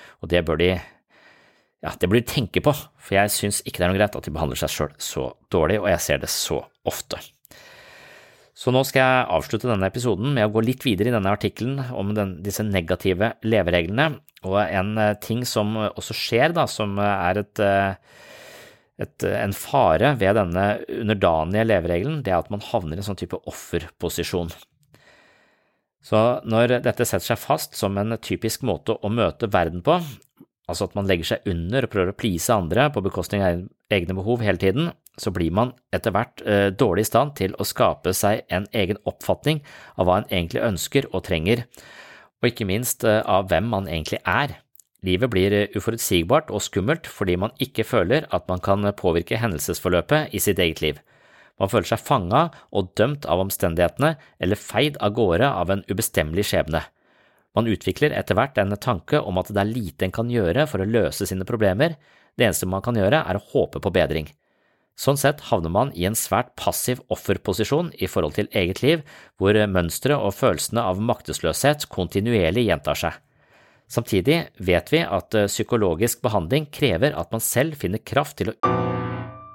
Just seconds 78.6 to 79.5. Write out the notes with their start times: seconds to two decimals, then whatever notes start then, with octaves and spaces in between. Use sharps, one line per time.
78.63 A#1 F2 G#2 B3 F#4 D6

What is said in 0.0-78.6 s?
og det bør de ja, det bør tenke på, for jeg syns ikke det er noe greit at de behandler seg sjøl så dårlig, og jeg ser det så ofte. Så nå skal jeg avslutte denne episoden med å gå litt videre i denne artikkelen om den, disse negative levereglene, og en eh, ting som også skjer, da, som er et, eh, et, en fare ved denne underdanige leveregelen, det er at man havner i en sånn type offerposisjon. Så når dette setter seg fast som en typisk måte å møte verden på, altså at man legger seg under og prøver å please andre på bekostning av egne behov hele tiden, så blir man etter hvert eh, dårlig i stand til å skape seg en egen oppfatning av hva en egentlig ønsker og trenger, og ikke minst eh, av hvem man egentlig er. Livet blir eh, uforutsigbart og skummelt fordi man ikke føler at man kan påvirke hendelsesforløpet i sitt eget liv. Man føler seg fanga og dømt av omstendighetene eller feid av gårde av en ubestemmelig skjebne. Man utvikler etter hvert en tanke om at det er lite en kan gjøre for å løse sine problemer, det eneste man kan gjøre er å håpe på bedring. Sånn sett havner man i en svært passiv offerposisjon i forhold til eget liv, hvor mønsteret og følelsene av maktesløshet kontinuerlig gjentar seg. Samtidig vet vi at eh, psykologisk behandling krever at man selv finner kraft til å